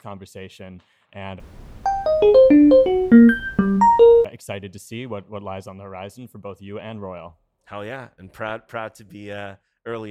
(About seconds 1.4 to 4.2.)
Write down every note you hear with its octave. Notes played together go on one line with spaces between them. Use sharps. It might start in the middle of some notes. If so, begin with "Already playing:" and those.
G5
D#5
G#4
C5
D4
C5
F#4
A#3
G6
G3
A#5
A#4